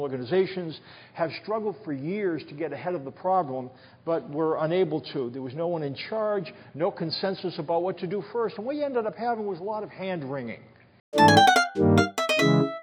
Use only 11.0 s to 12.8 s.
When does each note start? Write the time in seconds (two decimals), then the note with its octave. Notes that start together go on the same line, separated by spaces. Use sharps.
11.15 G#2 E3 A3 D4 A5
11.28 G#5
11.37 G5
11.47 F#5
11.56 F5
11.77 G2 D#3 G3 A#3
11.98 F5
12.18 E5
12.29 D#5
12.39 C#3 E3 G#3 E5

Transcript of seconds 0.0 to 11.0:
organizations have struggled for years to get ahead of the problem, but were unable to. There was no one in charge, no consensus about what to do first. And what you ended up having was a lot of hand wringing